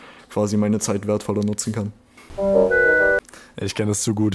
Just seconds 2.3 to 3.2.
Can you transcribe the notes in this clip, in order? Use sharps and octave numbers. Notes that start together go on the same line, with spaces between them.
G3
F#2
F#2 B4
D#3
G3